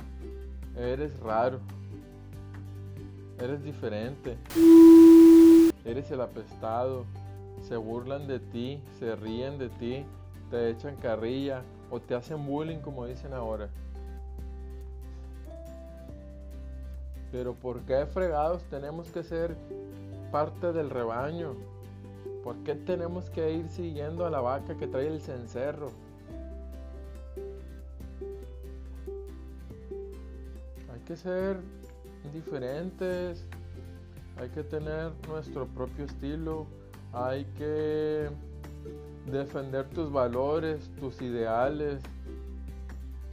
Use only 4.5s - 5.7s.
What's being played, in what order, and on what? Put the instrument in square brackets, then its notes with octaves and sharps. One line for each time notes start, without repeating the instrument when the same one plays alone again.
[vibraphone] E4